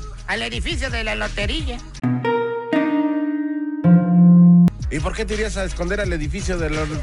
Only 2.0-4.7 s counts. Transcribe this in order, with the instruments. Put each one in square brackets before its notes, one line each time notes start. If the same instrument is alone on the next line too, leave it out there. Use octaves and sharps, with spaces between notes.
[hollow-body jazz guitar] B2
A#4
D4 D#4
[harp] F3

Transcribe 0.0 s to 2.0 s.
al edificio de la lotería.